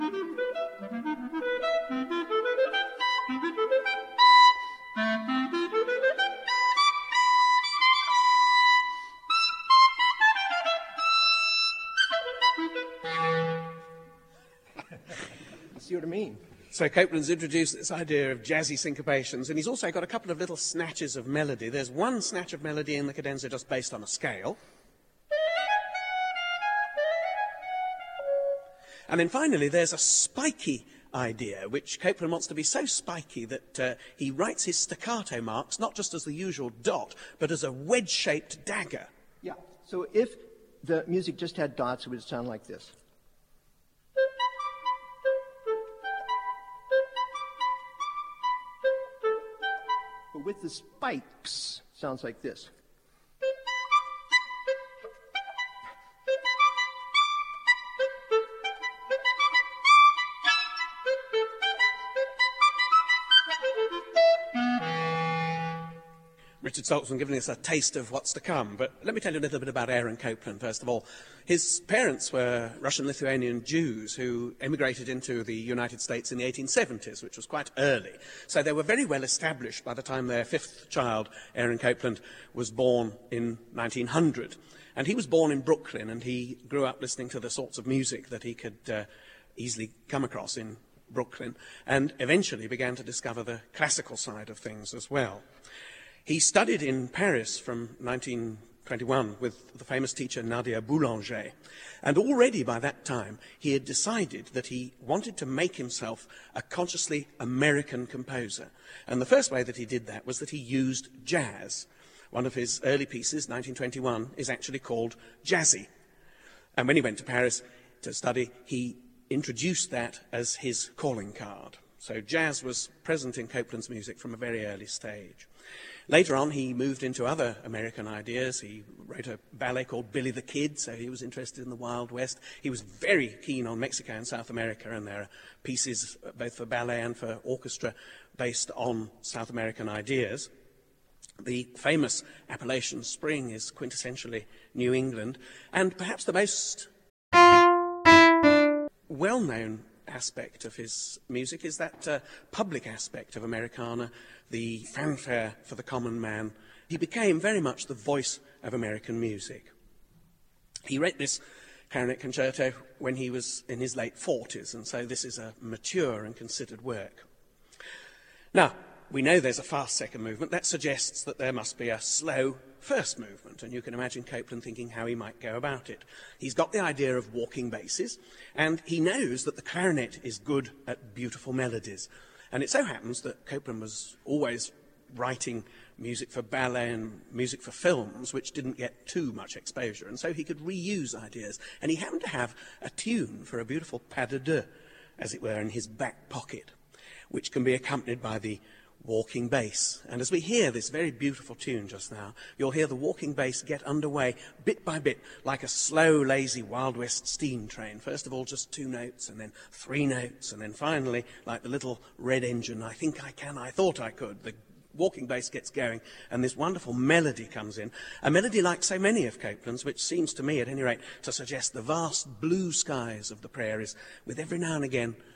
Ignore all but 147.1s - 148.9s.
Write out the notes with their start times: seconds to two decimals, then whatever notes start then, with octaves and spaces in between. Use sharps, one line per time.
147.34 F4
148.06 E4
148.44 D4